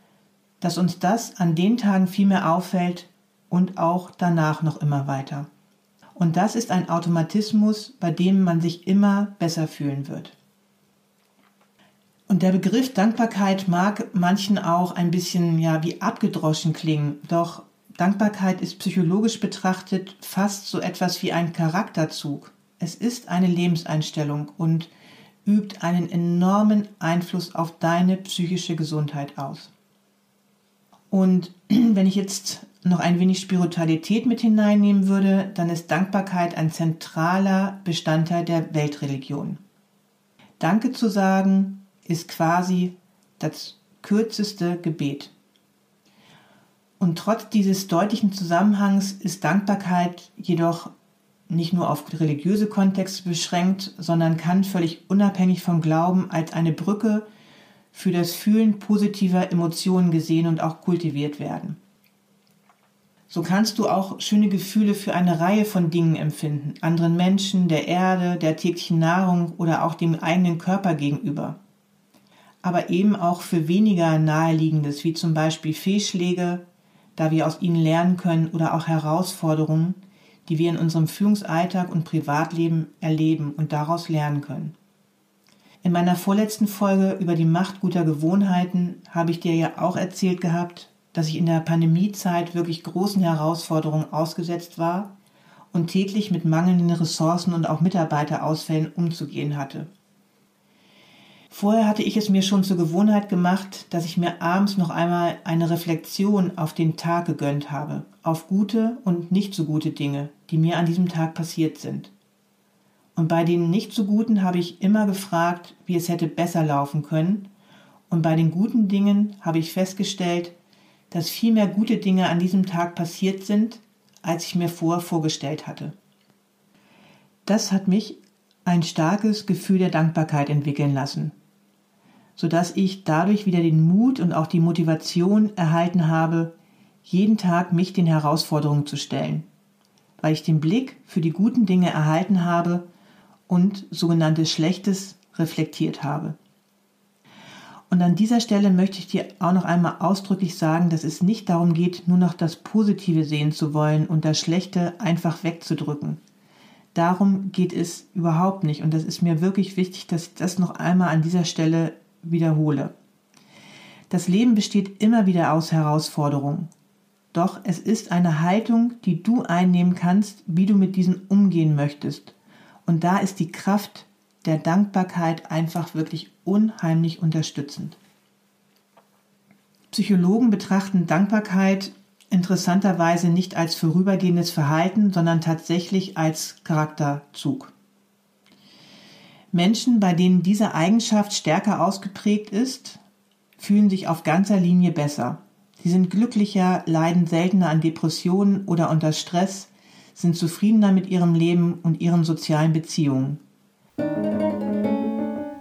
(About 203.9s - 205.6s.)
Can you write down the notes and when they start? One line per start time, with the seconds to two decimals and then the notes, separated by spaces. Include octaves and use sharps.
203.98 D#3 D4
204.15 G#3
204.24 D#4
204.31 G#2 D4
204.40 D#4
204.50 G#3 D4
204.61 C#4
204.67 G#3
204.73 D4
204.84 A3 C#4
205.02 A3
205.19 D4
205.36 D4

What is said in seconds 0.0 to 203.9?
Dass uns das an den Tagen viel mehr auffällt und auch danach noch immer weiter. Und das ist ein Automatismus, bei dem man sich immer besser fühlen wird. Und der Begriff Dankbarkeit mag manchen auch ein bisschen ja wie abgedroschen klingen, doch Dankbarkeit ist psychologisch betrachtet fast so etwas wie ein Charakterzug. Es ist eine Lebenseinstellung und übt einen enormen Einfluss auf deine psychische Gesundheit aus. Und wenn ich jetzt noch ein wenig Spiritualität mit hineinnehmen würde, dann ist Dankbarkeit ein zentraler Bestandteil der Weltreligion. Danke zu sagen ist quasi das kürzeste Gebet. Und trotz dieses deutlichen Zusammenhangs ist Dankbarkeit jedoch nicht nur auf religiöse Kontexte beschränkt, sondern kann völlig unabhängig vom Glauben als eine Brücke für das Fühlen positiver Emotionen gesehen und auch kultiviert werden. So kannst du auch schöne Gefühle für eine Reihe von Dingen empfinden, anderen Menschen, der Erde, der täglichen Nahrung oder auch dem eigenen Körper gegenüber. Aber eben auch für weniger naheliegendes, wie zum Beispiel Fehlschläge, da wir aus ihnen lernen können, oder auch Herausforderungen, die wir in unserem Führungsalltag und Privatleben erleben und daraus lernen können. In meiner vorletzten Folge über die Macht guter Gewohnheiten habe ich dir ja auch erzählt gehabt, dass ich in der Pandemiezeit wirklich großen Herausforderungen ausgesetzt war und täglich mit mangelnden Ressourcen und auch Mitarbeiterausfällen umzugehen hatte. Vorher hatte ich es mir schon zur Gewohnheit gemacht, dass ich mir abends noch einmal eine Reflexion auf den Tag gegönnt habe, auf gute und nicht so gute Dinge, die mir an diesem Tag passiert sind. Und bei den nicht so guten habe ich immer gefragt, wie es hätte besser laufen können, und bei den guten Dingen habe ich festgestellt, dass viel mehr gute Dinge an diesem Tag passiert sind, als ich mir vorher vorgestellt hatte. Das hat mich ein starkes Gefühl der Dankbarkeit entwickeln lassen, sodass ich dadurch wieder den Mut und auch die Motivation erhalten habe, jeden Tag mich den Herausforderungen zu stellen, weil ich den Blick für die guten Dinge erhalten habe und sogenanntes Schlechtes reflektiert habe. Und an dieser Stelle möchte ich dir auch noch einmal ausdrücklich sagen, dass es nicht darum geht, nur noch das Positive sehen zu wollen und das Schlechte einfach wegzudrücken. Darum geht es überhaupt nicht. Und das ist mir wirklich wichtig, dass ich das noch einmal an dieser Stelle wiederhole. Das Leben besteht immer wieder aus Herausforderungen. Doch es ist eine Haltung, die du einnehmen kannst, wie du mit diesen umgehen möchtest. Und da ist die Kraft der Dankbarkeit einfach wirklich unheimlich unterstützend. Psychologen betrachten Dankbarkeit interessanterweise nicht als vorübergehendes Verhalten, sondern tatsächlich als Charakterzug. Menschen, bei denen diese Eigenschaft stärker ausgeprägt ist, fühlen sich auf ganzer Linie besser. Sie sind glücklicher, leiden seltener an Depressionen oder unter Stress, sind zufriedener mit ihrem Leben und ihren sozialen Beziehungen.